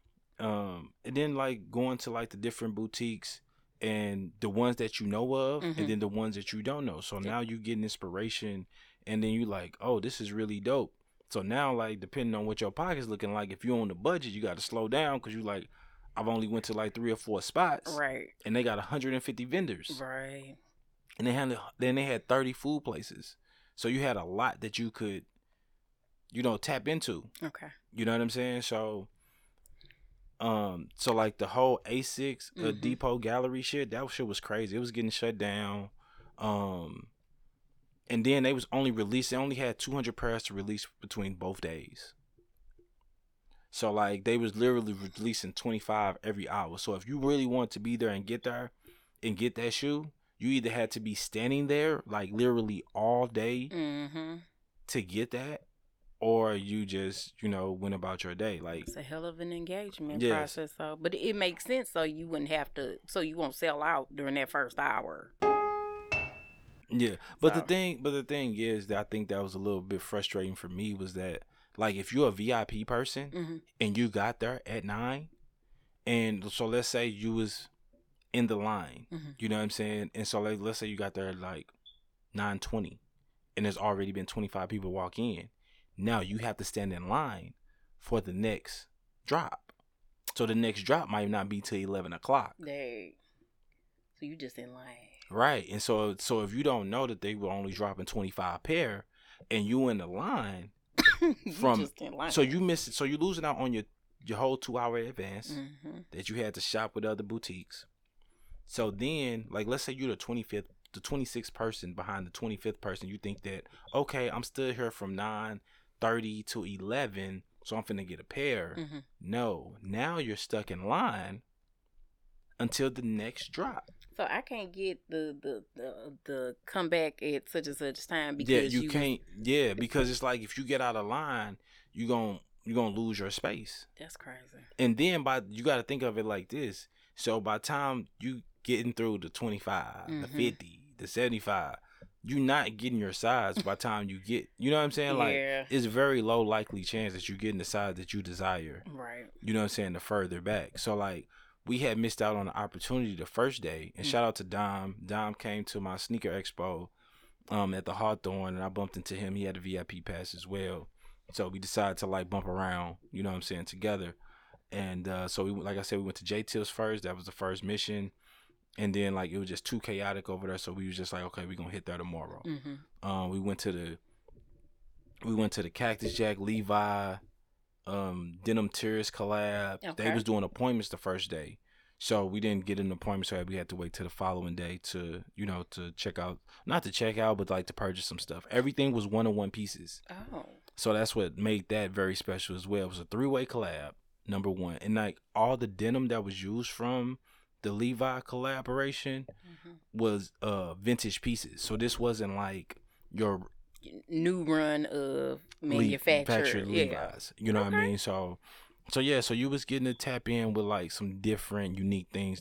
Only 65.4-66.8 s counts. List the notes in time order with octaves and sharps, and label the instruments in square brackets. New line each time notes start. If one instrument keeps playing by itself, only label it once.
[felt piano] G#4
E7